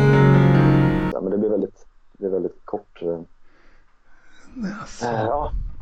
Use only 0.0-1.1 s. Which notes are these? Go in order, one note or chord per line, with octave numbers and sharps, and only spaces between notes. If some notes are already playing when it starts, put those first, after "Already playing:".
Already playing: C#3 G#3 A#3
F#3
F3
D#3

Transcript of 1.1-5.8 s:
Men det blev väldigt, det blev väldigt kort. Uh, alltså, ja,